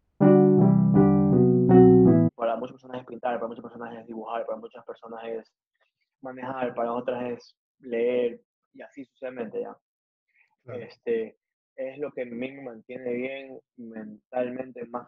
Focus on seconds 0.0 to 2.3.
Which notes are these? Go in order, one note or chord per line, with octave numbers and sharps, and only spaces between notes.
D3 G3 D4 F#4
C3 E3 G3
E2 D3 G3 D4 G4
C3 F#3 B3 F#4
C2 B2 F#3 C4 F#4
A2 E3 B3 E4